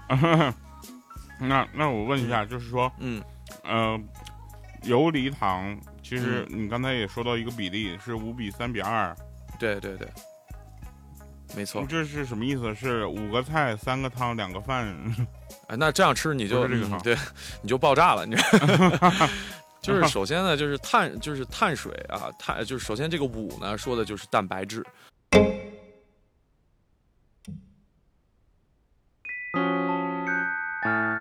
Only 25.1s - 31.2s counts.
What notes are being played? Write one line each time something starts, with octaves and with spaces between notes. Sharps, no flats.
G#3 C4
B6 D#7
F3 C#4 F#4 D#6 B6 G7
A5
F#6 G6 C#7
A2 G#5 F6 A6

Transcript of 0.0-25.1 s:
那那我问一下，就是说，嗯，呃，游离糖。其实你刚才也说到一个比例是五比三比二，对对对，没错。这是什么意思？是五个菜三个汤两个饭？哎，那这样吃你就这个对，你就爆炸了。你知道就是首先呢，就是碳，就是碳水啊，碳就是首先这个五呢说的就是蛋白质。